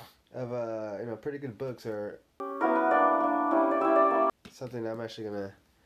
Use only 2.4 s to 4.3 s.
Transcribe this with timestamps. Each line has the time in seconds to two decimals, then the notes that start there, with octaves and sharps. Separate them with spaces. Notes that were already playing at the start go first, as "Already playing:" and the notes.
Already playing: C#4 G4
2.61 F#3 B3 E4 A#4
2.76 B4
2.91 A#3 D4 D5
3.20 A#3 D4
3.51 G3 C#4 E4
3.71 D5
3.80 G3 C#4 E4 E5
3.96 D5
4.11 A#3 E4